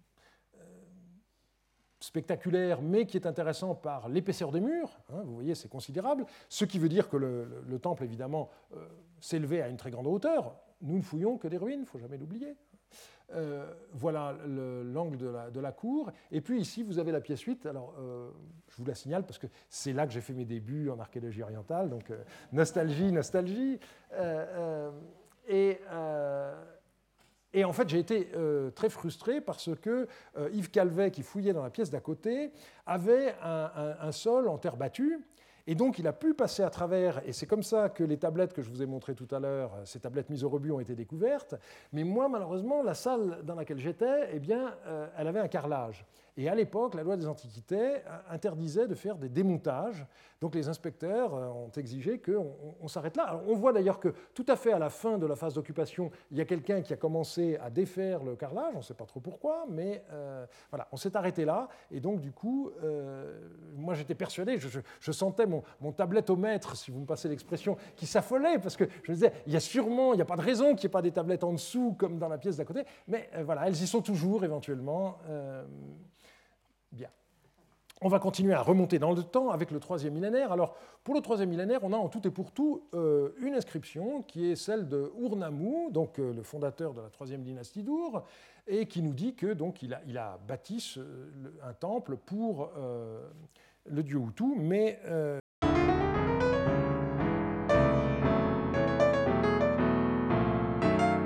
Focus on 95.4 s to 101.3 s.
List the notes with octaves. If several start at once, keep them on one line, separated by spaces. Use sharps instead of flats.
E1 D2 D3 E4
F4
F#4
G4
G1 F2 C3 G#4
A#4
B4
C#5
D2 C#3 E3 G3
A1 G2 E3 G#3
C#2 C3 E3 A3 D5
F1 E2 C#3 F#3 A3
E2 C3 E3 A3 C#5
C#5
D5
C#5
E2 B2 F#3 A3 G4
G#4
D5
E2 B2 F#3 A3
C2 A#2 F3 A3
F#2 D#3 F#3 A3 E5
F5